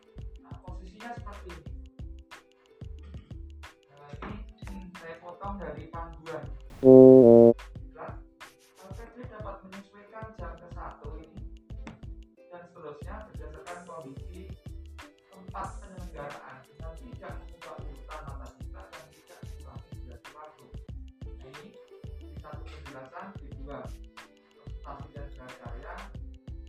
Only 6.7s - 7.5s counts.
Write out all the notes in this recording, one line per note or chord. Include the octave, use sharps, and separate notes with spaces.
C3
A#2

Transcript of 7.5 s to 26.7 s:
Jelas? LPD dapat menyesuaikan jam ke satu ini. Dan seterusnya berdasarkan kondisi tempat penyelenggaraan. Dan tidak mengubah urutan mata kita dan tidak mengurangi durasi waktu. Nah ini di satu penjelasan di dua. Presentasi dan karya